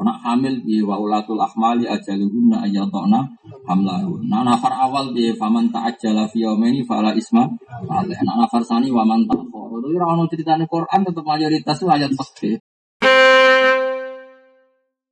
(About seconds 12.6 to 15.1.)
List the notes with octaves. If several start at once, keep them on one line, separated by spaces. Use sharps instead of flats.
C4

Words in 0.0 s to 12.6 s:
Nak hamil piye wa ulatul ahmali ajaluhunna ayatona hamlahu. Nak nafar awal piye faman ta'ajjala fi yaumaini fala isma. Nak nafar sani wa man ta'khara. Itu ora ono critane Quran tetep mayoritas ayat fikih.